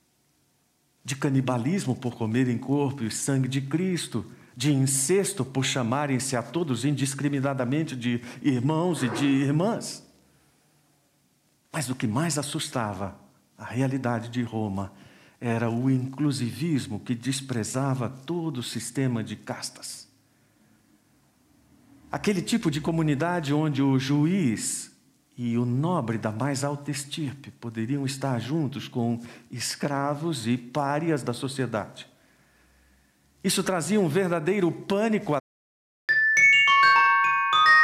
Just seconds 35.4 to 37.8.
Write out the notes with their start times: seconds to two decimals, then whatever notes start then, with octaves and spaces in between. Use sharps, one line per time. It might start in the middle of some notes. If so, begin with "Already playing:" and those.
36.09 A6
36.37 C#7
36.53 F7
36.68 C#6
36.83 G6
36.96 A#5
37.24 D#7
37.53 D#6
37.66 A#6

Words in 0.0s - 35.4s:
de canibalismo por comerem corpo e sangue de Cristo, de incesto por chamarem-se a todos indiscriminadamente de irmãos e de irmãs. Mas o que mais assustava a realidade de Roma era o inclusivismo que desprezava todo o sistema de castas. Aquele tipo de comunidade onde o juiz e o nobre da mais alta estirpe poderiam estar juntos com escravos e párias da sociedade. Isso trazia um verdadeiro pânico a